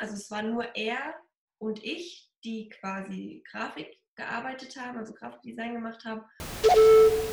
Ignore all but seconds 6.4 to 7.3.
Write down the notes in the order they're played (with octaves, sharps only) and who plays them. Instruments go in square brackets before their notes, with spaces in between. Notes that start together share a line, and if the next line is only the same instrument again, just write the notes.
[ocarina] A4
F#5
A4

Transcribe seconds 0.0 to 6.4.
Also es war nur er und ich, die quasi Grafik gearbeitet haben, also Grafikdesign gemacht haben.